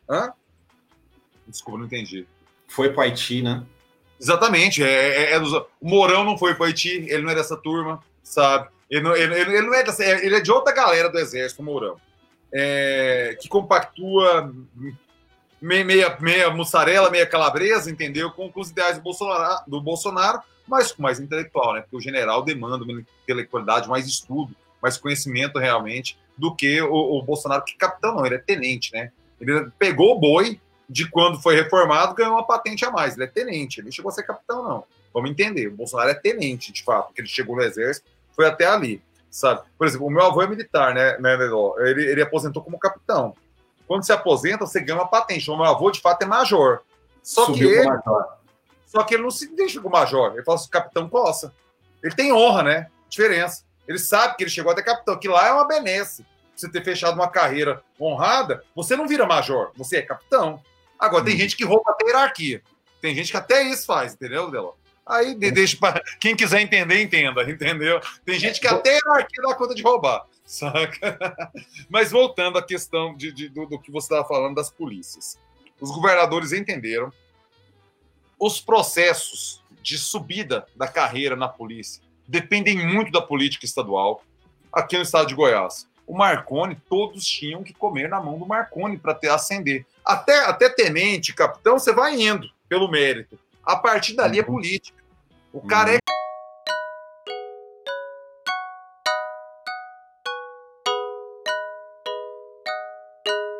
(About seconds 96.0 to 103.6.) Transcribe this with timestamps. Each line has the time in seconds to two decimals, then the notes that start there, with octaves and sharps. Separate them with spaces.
96.07 D#5 F#5 C#6
96.67 D#5 B5 F#6
97.27 G#4 B4 F#5
97.87 C#5 B5 F#6
98.47 F#5 C#6 F#6
99.06 D#5 F#5 B5 D#6 F#6
99.67 F#5 D#6 F#6
100.26 B4 G#5 C#6 F#6
100.86 G#4 B4 F#5 B5 D#6
101.46 D#5 B5 F#6
102.06 G#4 B4 D#5 B5
102.66 D#5 F#5 D#6 F#6
103.26 G#4 D#5 B5 F#6